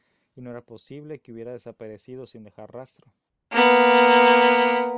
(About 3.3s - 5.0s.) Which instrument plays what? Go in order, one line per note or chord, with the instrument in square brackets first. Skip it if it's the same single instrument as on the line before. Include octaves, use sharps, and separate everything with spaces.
[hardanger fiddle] A#3 B3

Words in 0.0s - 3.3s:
Y no era posible que hubiera desaparecido sin dejar rastro,